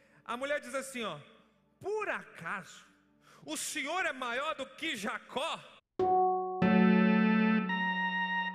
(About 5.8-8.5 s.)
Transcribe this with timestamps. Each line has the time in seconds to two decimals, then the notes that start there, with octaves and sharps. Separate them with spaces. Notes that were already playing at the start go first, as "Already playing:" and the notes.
5.99 F#4
6.62 F#3 A3
7.69 A#5